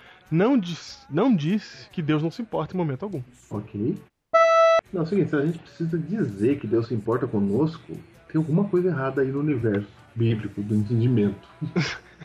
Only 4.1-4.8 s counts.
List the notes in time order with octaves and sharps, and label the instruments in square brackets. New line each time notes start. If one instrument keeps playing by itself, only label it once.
[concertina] E5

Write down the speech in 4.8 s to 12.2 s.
Não, é o seguinte, se a gente precisa dizer que Deus se importa conosco, tem alguma coisa errada aí no universo bíblico, do entendimento.